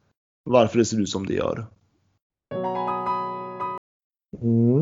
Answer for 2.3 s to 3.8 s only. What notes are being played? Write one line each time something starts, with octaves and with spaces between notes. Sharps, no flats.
B2 F#3 C#5
F#5 A#5
G#5 B5
B5 D#6
B5 D#6
B5 D#6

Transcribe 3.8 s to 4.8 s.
Mm.